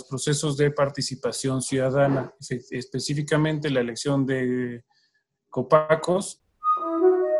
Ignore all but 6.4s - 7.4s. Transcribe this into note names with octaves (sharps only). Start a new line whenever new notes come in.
D#6
E4
F#4
D#5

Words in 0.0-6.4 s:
procesos de participación ciudadana, específicamente la elección de copacos